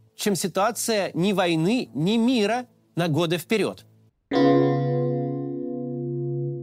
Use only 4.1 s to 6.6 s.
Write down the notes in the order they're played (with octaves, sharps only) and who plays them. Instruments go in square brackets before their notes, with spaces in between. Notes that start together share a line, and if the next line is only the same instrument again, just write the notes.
[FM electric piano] C#3 B3 F4